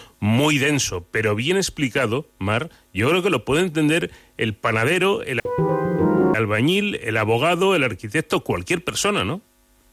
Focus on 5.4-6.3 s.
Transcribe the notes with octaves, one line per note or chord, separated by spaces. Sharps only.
B4
D#3 E3 G4 G#4 B4
C5
F3
F#3 G#3 D#4 F4 A#4
C#4 F#4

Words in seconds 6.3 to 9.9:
albañil, el abogado, el arquitecto, cualquier persona, ¿no?